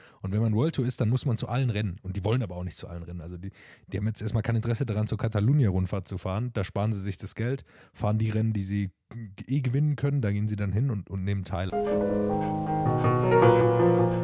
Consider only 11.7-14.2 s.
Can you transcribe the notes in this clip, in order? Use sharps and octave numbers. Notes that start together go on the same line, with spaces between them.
G#3 F5
D5
G#2
B4
G#2
D#3
D#3
D#3
B2
B2
F#3
A#4
A#2 B4
A#2
F3
A#2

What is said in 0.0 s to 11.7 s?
Und wenn man World Tour ist, dann muss man zu allen rennen. Und die wollen aber auch nicht zu allen rennen. Also die, die haben jetzt erstmal kein Interesse daran, zur Catalunya-Rundfahrt zu fahren. Da sparen sie sich das Geld, fahren die Rennen, die sie eh gewinnen können, da gehen sie dann hin und, und nehmen teil.